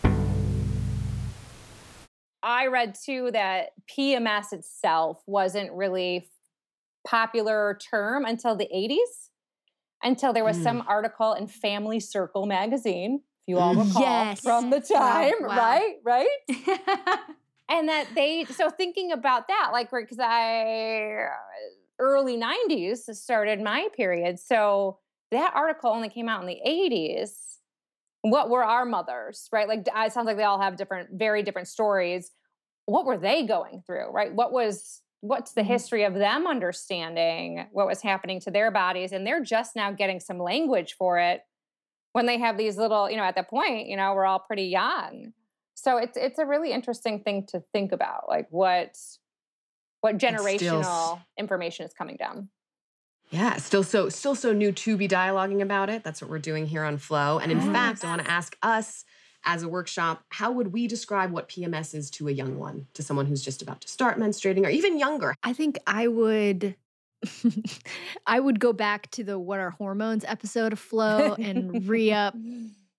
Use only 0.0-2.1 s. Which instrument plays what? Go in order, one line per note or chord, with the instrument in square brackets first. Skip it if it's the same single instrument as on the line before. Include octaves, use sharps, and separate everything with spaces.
[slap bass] B1 G2 B2 D3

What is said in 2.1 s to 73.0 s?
I read too that PMS itself wasn't really popular term until the 80s, until there was Mm. some article in Family Circle magazine, if you all Mm. recall Yes. from the time, wow. right? Right? and that they so thinking about that like because i early 90s started my period so that article only came out in the 80s what were our mothers right like it sounds like they all have different very different stories what were they going through right what was what's the mm-hmm. history of them understanding what was happening to their bodies? And they're just now getting some language for it when they have these little you know at that point you know we're all pretty young. So it's it's a really interesting thing to think about like what what generational information is coming down. Yeah, still so still so new to be dialoguing about it. That's what we're doing here on Flow. And in fact, I want to ask us as a workshop, how would we describe what PMS is to a young one, to someone who's just about to start menstruating or even younger? I think I would I would go back to the what are hormones episode of Flow and re-up